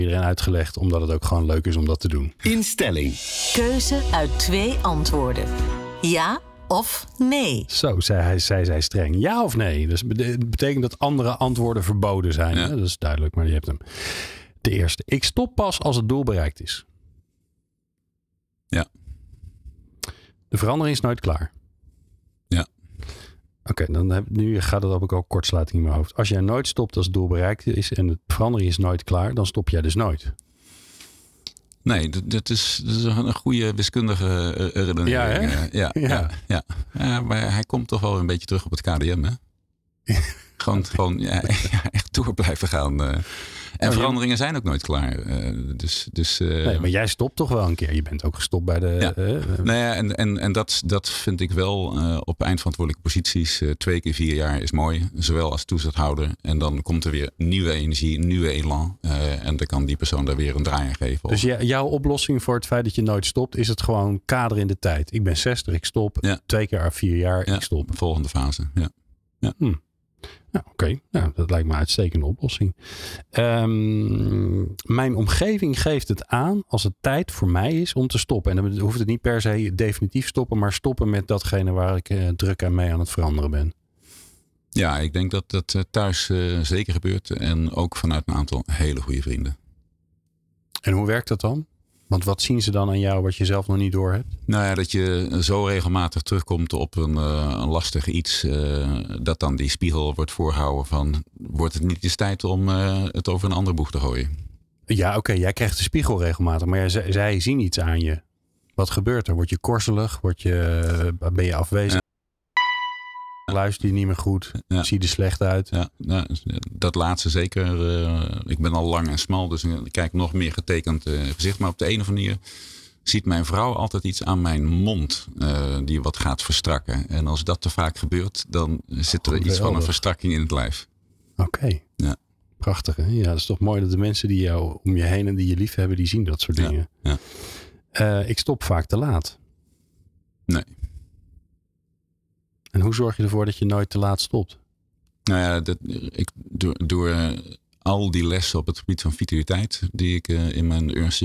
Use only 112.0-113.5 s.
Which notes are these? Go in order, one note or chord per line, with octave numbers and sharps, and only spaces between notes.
B5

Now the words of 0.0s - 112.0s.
iedereen uitgelegd, omdat het ook gewoon leuk is om dat te doen. Instelling. Keuze uit twee antwoorden. Ja of nee. Zo, zei hij, zei zij streng. Ja of nee? Dus het betekent dat andere antwoorden verboden zijn. Ja. Hè? Dat is duidelijk, maar je hebt hem. De eerste. Ik stop pas als het doel bereikt is. Ja. De verandering is nooit klaar. Oké, dan heb, nu gaat het op ook kortsluiting in mijn hoofd. Als jij nooit stopt als het doel bereikt is en de verandering is nooit klaar, dan stop jij dus nooit. Nee, dat, dat, is, dat is een goede wiskundige eh, redenering. Ja, hè? eh, Ja, Ja. ja. Ja, ja. maar hij komt toch wel een beetje terug op het KDM, hè? gewoon gewoon echt door blijven gaan. En je- veranderingen zijn ook nooit klaar. eh, dus dus eh, Nee, maar jij stopt toch wel een keer. Je bent ook gestopt bij de. Ja. eh, Nou ja, en, en, en dat, dat vind ik wel op eindverantwoordelijke posities. twee keer vier jaar is mooi. Zowel als toezichthouder. En dan komt er weer nieuwe energie, nieuwe elan. en dan kan die persoon daar weer een draai aan geven. Dus jij- jouw oplossing voor het feit dat je nooit stopt, is het gewoon kader in de tijd. Ik ben 60, ik stop. Ja. Twee keer vier jaar, Ja, ik stop. Volgende fase. Ja. Nou, Oké, nou, dat lijkt me een uitstekende oplossing. Ehm, mijn omgeving geeft het aan als het tijd voor mij is om te stoppen. En dan hoeft het niet per se definitief stoppen, maar stoppen met datgene waar ik eh, druk aan mee aan het veranderen ben. Ja, ik denk dat dat eh, thuis eh, zeker gebeurt. En ook vanuit een aantal hele goede vrienden. En hoe werkt dat dan? Want wat zien ze dan aan jou wat je zelf nog niet door hebt? Nou ja, dat je zo regelmatig terugkomt op een, eh, een lastig iets. eh, dat dan die spiegel wordt voorgehouden van... Wordt het niet eens tijd om eh, het over een ander boeg te gooien? Ja, oké, jij krijgt de spiegel regelmatig, maar zij, zij zien iets aan je. Wat gebeurt er? Word je korzelig? Word je, ben je afwezig?